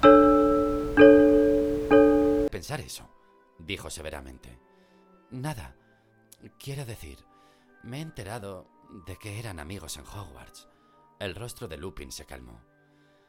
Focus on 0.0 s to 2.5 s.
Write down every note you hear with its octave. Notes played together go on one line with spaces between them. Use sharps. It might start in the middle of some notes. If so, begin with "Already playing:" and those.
D4 A4 C#5 E6
D4 A4 C#5
D4 A4 C#5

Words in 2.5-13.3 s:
pensar eso? dijo severamente. Nada. Quiero decir, me he enterado de que eran amigos en Hogwarts. El rostro de Lupin se calmó.